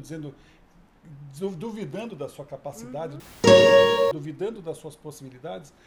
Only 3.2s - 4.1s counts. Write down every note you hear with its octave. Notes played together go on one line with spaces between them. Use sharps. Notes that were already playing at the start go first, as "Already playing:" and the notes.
A#4 C#5